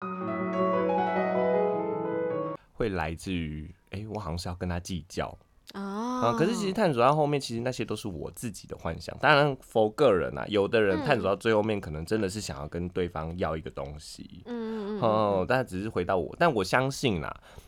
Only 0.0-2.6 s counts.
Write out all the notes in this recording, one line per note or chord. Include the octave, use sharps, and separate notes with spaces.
F#3 D#6
A2
E5
F#3
C#5
F#3
B4
E4 C#5
G#5
F#3 F#5
E5
F#3 D#5
F#3 B4
G#3 G#4
E3
A4
E3
B4
E3
D#3 C#5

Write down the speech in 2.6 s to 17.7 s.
会来自于，哎、我好像是要跟他计较。哦。啊、可是其实探索到后面，其实那些都是我自己的幻想。当然，否个人啊，有的人嗯探索到最后面，可能真的是想要跟对方要一个东西，嗯嗯嗯。哦，但只是回到我，但我相信啦，